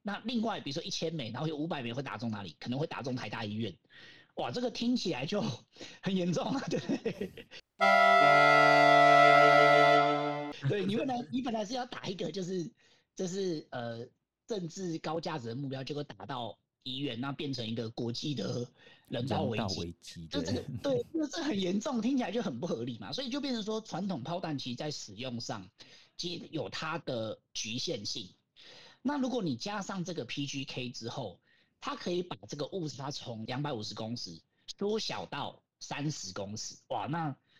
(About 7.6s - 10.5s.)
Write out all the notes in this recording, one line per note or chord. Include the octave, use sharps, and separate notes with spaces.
G3 E5 F5
D3